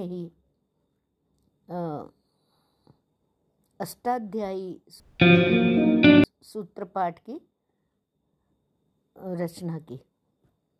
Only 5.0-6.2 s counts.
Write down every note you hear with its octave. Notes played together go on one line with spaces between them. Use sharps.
F3 F#3
A#3
D#4
F#3 D4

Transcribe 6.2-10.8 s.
सूत्र पाठ की रचना की।